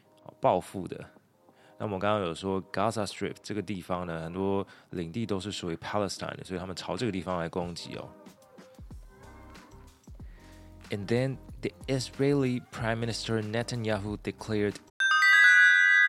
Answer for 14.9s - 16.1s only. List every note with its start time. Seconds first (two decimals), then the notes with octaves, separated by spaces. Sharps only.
15.00 G6
15.11 D#6
15.22 B6
15.33 G#6
15.44 F#6